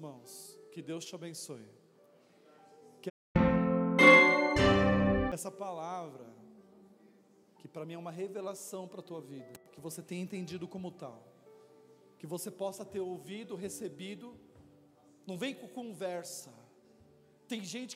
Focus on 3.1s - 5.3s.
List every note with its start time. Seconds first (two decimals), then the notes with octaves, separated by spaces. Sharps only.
3.36 F3 A3 C4
3.99 D4 F#4 C5 C#5 C7
4.56 D#1 G2 C4 G4 D5